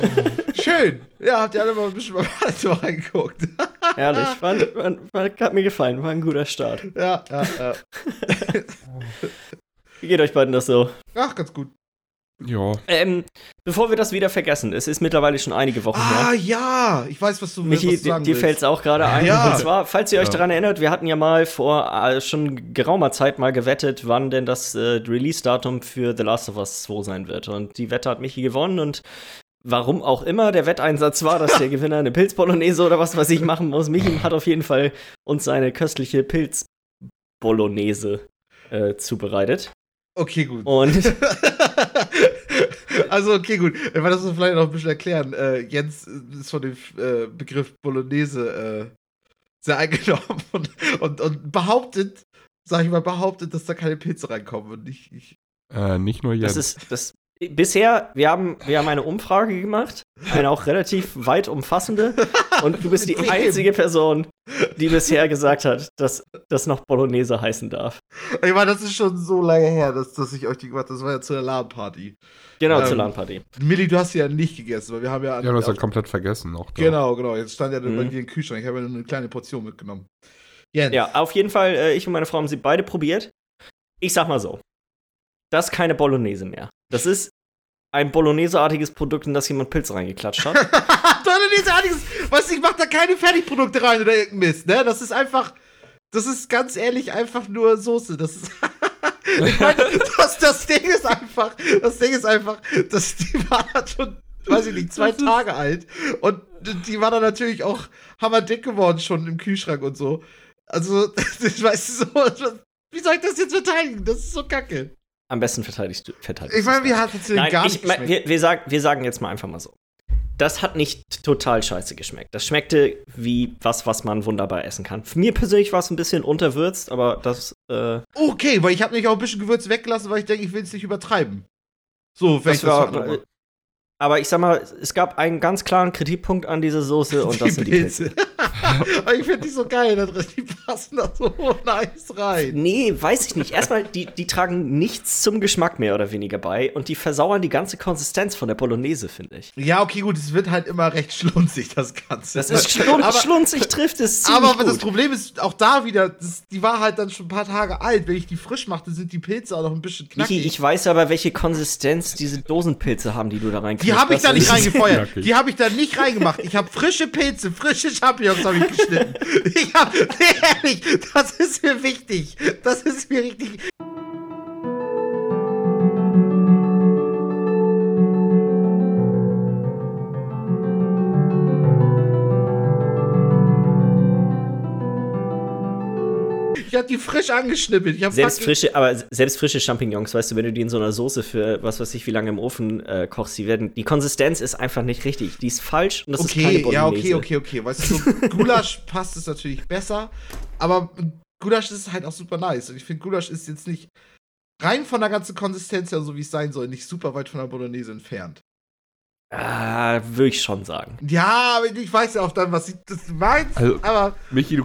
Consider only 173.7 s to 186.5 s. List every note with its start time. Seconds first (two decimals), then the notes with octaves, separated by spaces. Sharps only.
173.80 E4
173.97 E4
174.13 E4
174.30 E4
174.47 E4
174.63 B3
174.80 A4
174.97 A4
175.13 B3
175.30 G3
175.47 A4
175.64 F#3
175.80 F#3
175.96 A3
176.13 F#3
176.30 D4
176.47 F#3
176.63 A4
176.80 F#3
176.97 D4
177.13 D4
177.30 A4
177.47 A4
177.64 A4
177.80 F#4
177.97 F#3
178.13 A4
178.30 F#3
178.47 C4
178.64 A3
178.80 C4
178.97 B2
179.13 B2
179.30 B2
179.47 A3
179.63 C3
179.80 C3
179.97 C3
180.13 C3
180.30 A3
180.47 F#3
180.63 C4
180.80 G3
180.97 F#4
181.13 D3
181.30 F#4
181.47 C4
181.63 B2
181.80 B3
181.97 E4
182.13 E4
182.30 G3
182.47 B2
182.63 D3
182.80 D3
182.96 D4
183.13 F#3
183.30 B3
183.47 F#3
183.63 B2
183.80 C4
183.97 C4
184.13 F#3
184.30 C4
184.47 C4
184.64 E4
184.80 B3
184.97 B3
185.13 G3
185.30 E4
185.47 E4
185.63 G3
185.80 A4
185.97 F#4
186.13 G3
186.30 A4